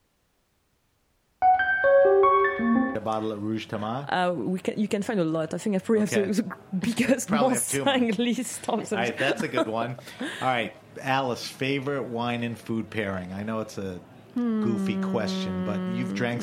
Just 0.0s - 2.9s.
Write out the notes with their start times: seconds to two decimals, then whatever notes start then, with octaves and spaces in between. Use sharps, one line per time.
1.42 F#5
1.59 G6
1.84 C#5
2.05 G4
2.23 C#6
2.44 A6
2.59 A#3
2.76 C4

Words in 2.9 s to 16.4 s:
a bottle of Rouge Tomate? uh, we can, you can find a lot. I think I probably Okay. have the, the biggest Probably have too Manseng much. list. All right, that's a good one. All right, Alice, favorite wine and food pairing. I know it's a goofy question, but you've drank